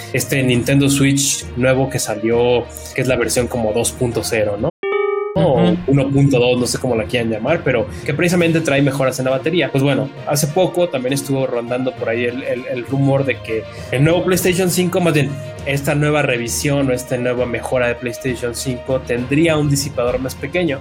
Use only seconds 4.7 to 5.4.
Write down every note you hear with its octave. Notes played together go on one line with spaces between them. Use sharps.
G4
G#4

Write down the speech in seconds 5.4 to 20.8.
O 1.2, no sé cómo la quieran llamar, pero que precisamente trae mejoras en la batería. Pues bueno, hace poco también estuvo rondando por ahí el rumor de que el nuevo PlayStation 5, más bien esta nueva revisión o esta nueva mejora de PlayStation 5 tendría un disipador más pequeño.